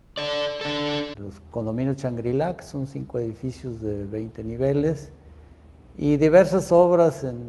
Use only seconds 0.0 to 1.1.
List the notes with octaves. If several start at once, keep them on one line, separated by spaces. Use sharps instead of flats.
A4 D5
D4 A4